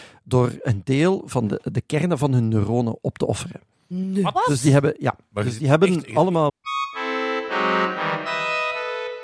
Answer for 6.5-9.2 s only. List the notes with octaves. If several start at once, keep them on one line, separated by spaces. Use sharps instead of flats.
C#6 D#6
C4 E4 A4
F#3 G#3 C4 D#4 F#4 G4
D#3 E3 G3
B4 D#5 E5 D#6 E6
A4 B4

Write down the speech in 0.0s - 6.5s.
door een deel van de, de kernen van hun neuronen op te offeren. Dus die hebben, ja, Maar dus die hebben echt- allemaal...